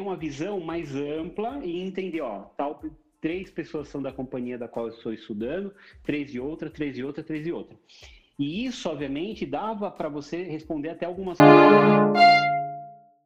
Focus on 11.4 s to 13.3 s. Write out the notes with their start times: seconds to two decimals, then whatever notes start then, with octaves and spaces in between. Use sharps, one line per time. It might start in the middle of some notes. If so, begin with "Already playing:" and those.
Already playing: D3 G#3 D4 F4
12.17 F5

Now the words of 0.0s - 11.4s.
uma visão mais ampla e entender, ó, tal, três pessoas são da companhia da qual eu estou estudando, três de outra, três de outra, três de outra. E isso, obviamente, dava para você responder até algumas